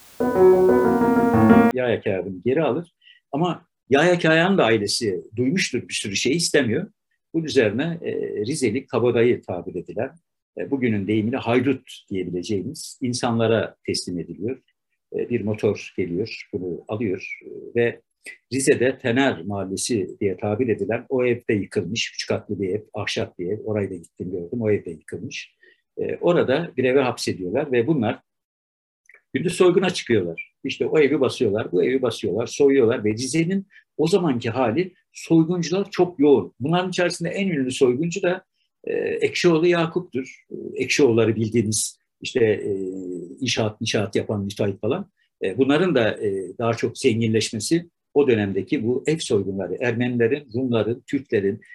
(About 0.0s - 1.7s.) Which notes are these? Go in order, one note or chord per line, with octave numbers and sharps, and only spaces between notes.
B3
F#3
F#3
B3
A#3
A#3
A#3
A2
A#3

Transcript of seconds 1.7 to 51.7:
Yahya Kaya bunu geri alır. Ama Yahya Kaya'nın da ailesi duymuştur bir sürü şey istemiyor. Bunun üzerine e, Rizeli Kabadayı tabir edilen e, bugünün deyimiyle haydut diyebileceğimiz insanlara teslim ediliyor. E, bir motor geliyor, bunu alıyor ve Rize'de Fener Mahallesi diye tabir edilen o evde yıkılmış, üç katlı bir ev, ahşap bir ev, orayı da gittim gördüm, o evde yıkılmış. Orada bir eve hapsediyorlar ve bunlar gündüz soyguna çıkıyorlar. İşte o evi basıyorlar, bu evi basıyorlar, soyuyorlar ve Rize'nin o zamanki hali soyguncular çok yoğun. Bunların içerisinde en ünlü soyguncu da e, Ekşioğlu Yakup'tur. Ekşioğulları bildiğiniz işte e, inşaat inşaat yapan müteahhit falan. E, bunların da e, daha çok zenginleşmesi o dönemdeki bu ev soygunları, Ermenilerin, Rumların, Türklerin